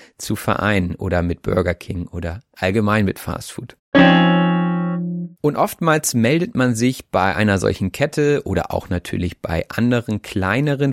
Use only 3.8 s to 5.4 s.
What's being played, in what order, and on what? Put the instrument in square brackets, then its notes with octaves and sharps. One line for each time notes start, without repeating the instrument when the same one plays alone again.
[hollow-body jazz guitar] F3 D#4 C#5 [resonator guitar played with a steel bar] C4 C#4